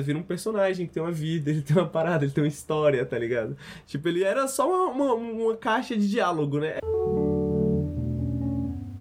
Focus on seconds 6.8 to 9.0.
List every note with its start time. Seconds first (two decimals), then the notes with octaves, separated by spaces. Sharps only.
6.83 E2 A4
6.94 F#4
7.05 D3 F#3 A3
7.17 D4
7.28 E2
7.51 D3 F#3 A3
7.74 E2
7.97 B2 A3
8.19 E2 C#4
8.41 B2 A3 C#4
8.64 G2 B3